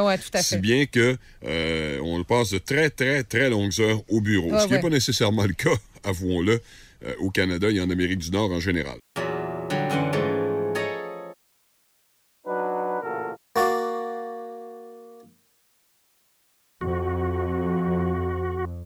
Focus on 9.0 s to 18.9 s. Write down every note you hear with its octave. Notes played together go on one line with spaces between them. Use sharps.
E2 A#2 F#3 E5
D3 F#3 G3
F#2 D3 E3 F#5 C6
G#2 E3 F3 G#3 A3
G#4 A4 C#5 D#5 A#5
F#3 D4 D#4 F#4 B4
A1 A#2 C#3 F#4 A4 A#4
A#3 F#4 D5 F5
F2 F#4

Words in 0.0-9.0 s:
Ah ouais, tout à Si bien que euh, on passe de très, très, très longues heures au bureau. Ouais, ce qui n'est ouais. pas nécessairement le cas, avouons-le, euh, au Canada et en Amérique du Nord en général.